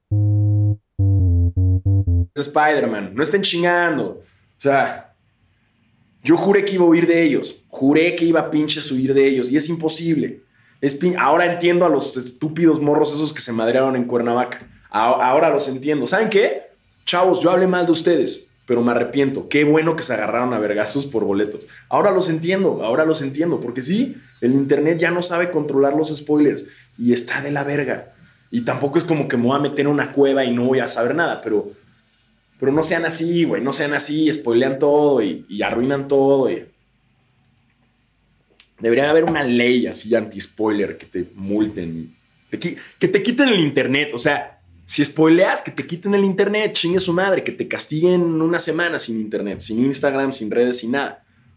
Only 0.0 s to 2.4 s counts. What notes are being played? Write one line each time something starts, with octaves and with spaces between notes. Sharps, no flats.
G#2
G2
F#2
F2
F#2
G2
F2